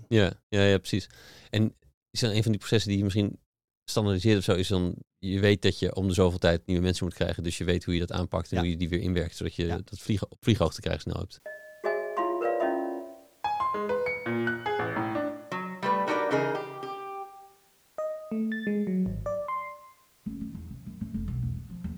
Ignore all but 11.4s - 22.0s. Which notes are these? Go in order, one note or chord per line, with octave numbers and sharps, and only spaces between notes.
D#5
F#4 G#4 C#5 D#5 E5 G#5
E4 F4 C#5 F5 B5 C6
A#4 B4 C#5 D5 F5
C#4 E4 F4 D#5 E5 B5
G#5
C6
G#3
B4
C#7
A#2
F#6
G#4
A1
A2
D4
F#3
G3 A3 B4
D4 D#4 F#4 G4 A#4 D5
C#3 E3 D#4 G#4 A#4
G4
G4
D#5
A3
A6
G#3
F#3
G#1
D5
C6
F#1
D#3
E2
C3
F#2
A2
F1
B1
E2
B3
F3
D#2